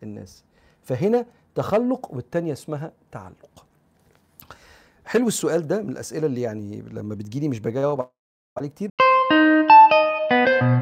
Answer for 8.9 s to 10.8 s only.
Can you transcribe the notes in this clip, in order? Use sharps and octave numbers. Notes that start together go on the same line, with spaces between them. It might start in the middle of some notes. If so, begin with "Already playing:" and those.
C5
D#4
A5
D#5
B3
C5
B2